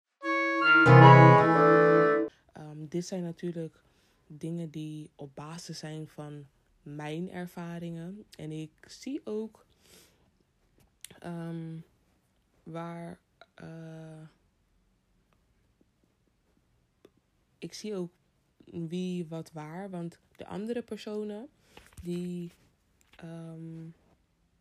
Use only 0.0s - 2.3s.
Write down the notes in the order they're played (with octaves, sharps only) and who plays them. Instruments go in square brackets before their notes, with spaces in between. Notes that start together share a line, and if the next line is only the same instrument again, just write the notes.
[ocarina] E4 [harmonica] C#5
[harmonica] D#3 F6
[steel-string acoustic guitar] C3 E3 [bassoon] D#3 [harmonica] B3 F4
[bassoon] G#3 [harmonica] C#5 B5
[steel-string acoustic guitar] E3 [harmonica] A3
[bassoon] D3